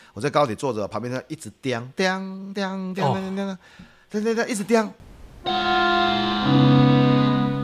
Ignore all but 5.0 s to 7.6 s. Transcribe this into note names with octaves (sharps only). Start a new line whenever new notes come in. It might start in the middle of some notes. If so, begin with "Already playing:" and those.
G#3 F4 F#5
C#3 B3 C#4 D#4